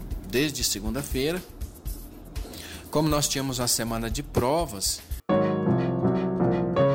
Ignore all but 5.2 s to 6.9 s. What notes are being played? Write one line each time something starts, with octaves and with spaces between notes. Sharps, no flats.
G#2 D#3 F#3 C#5
C2 C3 F3
C2 C3 F#3
C2 A#2 F3
C#3 C#5